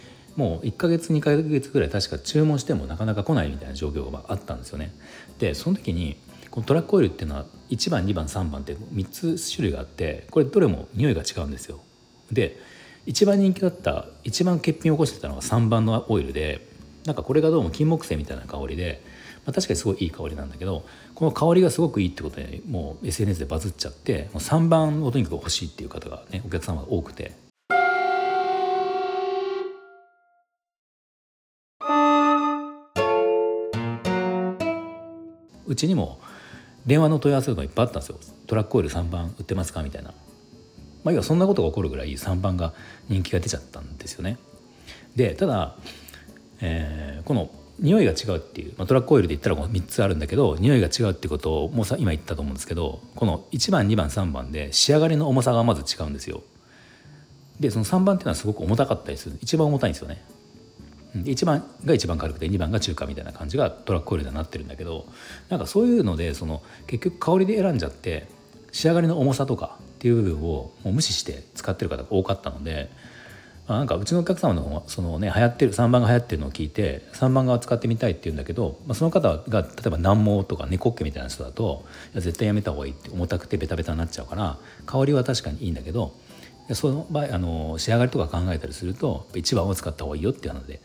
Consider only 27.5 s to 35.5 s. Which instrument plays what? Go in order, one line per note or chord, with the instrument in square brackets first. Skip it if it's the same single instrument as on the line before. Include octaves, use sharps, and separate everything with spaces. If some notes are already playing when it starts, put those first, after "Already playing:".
[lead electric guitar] F#4 G4 [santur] F5 [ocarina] F#5
[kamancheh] D4 D#6
[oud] F4 A4 C#5
A#2
F#3 A#3
E4